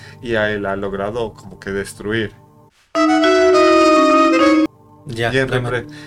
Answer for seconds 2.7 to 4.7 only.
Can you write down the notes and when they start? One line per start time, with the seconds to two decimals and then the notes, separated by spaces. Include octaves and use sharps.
2.95 D#4 E5
3.08 F#5
3.21 F#4 E5
3.38 F#4
3.53 E4 D#5
3.68 E4
3.81 D#4
3.96 C#4
4.10 E4
4.25 E4
4.31 C5
4.39 D#4 C#5